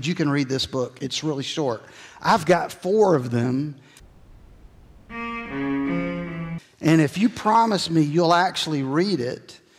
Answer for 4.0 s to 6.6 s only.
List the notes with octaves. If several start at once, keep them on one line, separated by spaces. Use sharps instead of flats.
A#3
C#3
F3
E3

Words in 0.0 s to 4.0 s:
you can read this book. It's really short. I've got four of them,